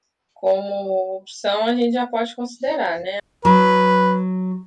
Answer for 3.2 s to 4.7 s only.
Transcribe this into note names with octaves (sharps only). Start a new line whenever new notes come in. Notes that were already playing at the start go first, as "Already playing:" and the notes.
F#3 B4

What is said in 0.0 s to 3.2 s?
como opção, a gente já pode considerar, né?